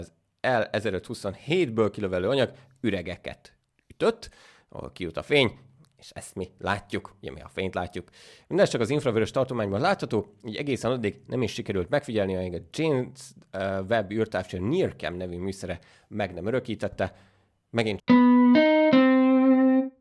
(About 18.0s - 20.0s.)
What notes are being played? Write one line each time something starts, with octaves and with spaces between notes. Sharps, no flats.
B3
D#4
C4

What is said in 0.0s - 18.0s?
az L1527-ből kilövelő anyag üregeket ütött, ahol kijut a fény, és ezt mi látjuk, ugye mi a fényt látjuk. Mindez csak az infravörös tartományban látható, így egészen addig nem is sikerült megfigyelni, amíg a James uh, Webb űrtávcső NIRCam nevű műszere meg nem örökítette. Megint